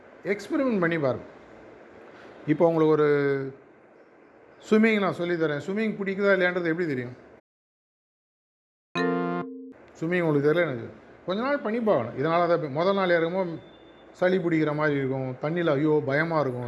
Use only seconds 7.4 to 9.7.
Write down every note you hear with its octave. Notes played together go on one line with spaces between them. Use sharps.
F3 C4 A4 A#4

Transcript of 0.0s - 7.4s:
எக்ஸ்பெரிமெண்ட் பண்ணி பாருங்கள் இப்போ உங்களுக்கு ஒரு ஸ்விம்மிங் நான் சொல்லித்தரேன் ஸ்விம்மிங் பிடிக்குதா இல்லையான்றது எப்படி தெரியும்?